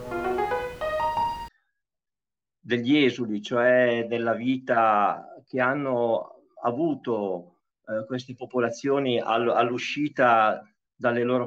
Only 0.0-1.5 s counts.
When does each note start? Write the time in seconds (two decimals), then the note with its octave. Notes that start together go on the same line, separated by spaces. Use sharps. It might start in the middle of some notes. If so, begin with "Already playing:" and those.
Already playing: B2 G#3 B3
0.11 F4
0.24 F#4
0.38 G#4
0.51 B4
0.81 D#5
1.00 A#5
1.17 A#5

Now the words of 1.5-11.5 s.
degli esuli, cioè della vita che hanno avuto eh, queste popolazioni all- all'uscita dalle loro